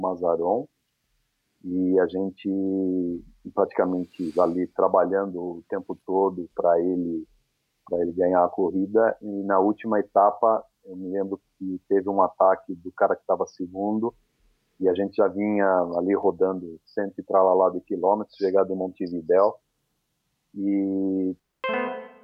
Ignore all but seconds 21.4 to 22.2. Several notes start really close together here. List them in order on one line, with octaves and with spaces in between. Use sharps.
C5 A3 B3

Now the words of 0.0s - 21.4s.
Mazaron. E a gente praticamente ali trabalhando o tempo todo para ele para ele ganhar a corrida. E na última etapa eu me lembro que teve um ataque do cara que estava segundo. E a gente já vinha ali rodando cento e tralalá de quilômetros chegado em Montevidéu. E